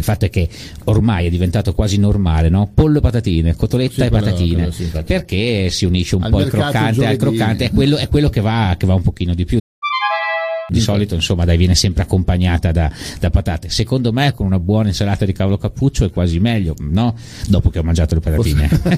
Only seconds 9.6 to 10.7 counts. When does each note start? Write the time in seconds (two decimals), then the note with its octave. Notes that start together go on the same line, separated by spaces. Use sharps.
9.83 D6
9.92 C6
10.01 G#5
10.10 E5